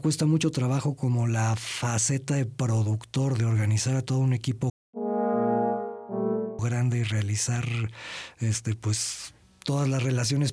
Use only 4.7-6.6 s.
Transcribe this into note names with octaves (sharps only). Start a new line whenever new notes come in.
G#3 A#3
A#2
A#2 G3 A3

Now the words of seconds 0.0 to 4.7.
cuesta mucho trabajo como la faceta de productor, de organizar a todo un equipo